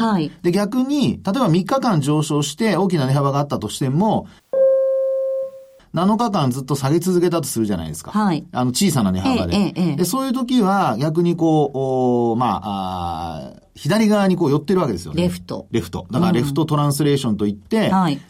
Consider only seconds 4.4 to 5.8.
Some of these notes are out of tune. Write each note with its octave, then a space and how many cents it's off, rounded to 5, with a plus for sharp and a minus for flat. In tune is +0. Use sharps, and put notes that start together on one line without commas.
C5 +30